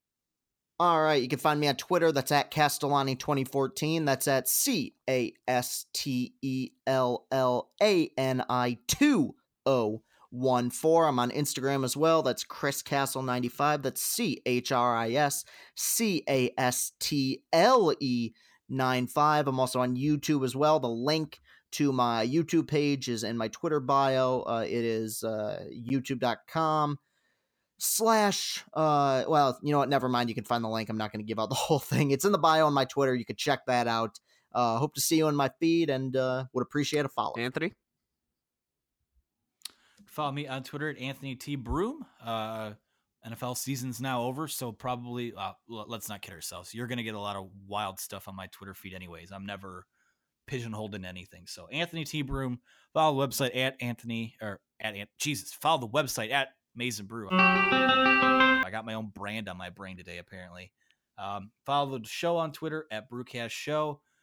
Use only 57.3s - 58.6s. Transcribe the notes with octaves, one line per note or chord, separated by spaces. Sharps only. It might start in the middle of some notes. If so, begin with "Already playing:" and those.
Already playing: F#3
G4
G4
C4
C4
G4
C4
C5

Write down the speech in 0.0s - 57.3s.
All right, you can find me on Twitter. That's at Castellani 2014. That's at C A S T E L L A N I 2 O 1 4. I'm on Instagram as well. That's Chris Castle 95. That's C H R I S C A S T L E 95. I'm also on YouTube as well. The link to my YouTube page is in my Twitter bio. Uh, it is uh, youtube.com slash uh well you know what never mind you can find the link i'm not going to give out the whole thing it's in the bio on my twitter you could check that out uh hope to see you on my feed and uh would appreciate a follow anthony follow me on twitter at anthony t broome uh nfl season's now over so probably uh, let's not kid ourselves you're going to get a lot of wild stuff on my twitter feed anyways i'm never pigeonholed in anything so anthony t broome follow the website at anthony or at jesus follow the website at Maize n Brew.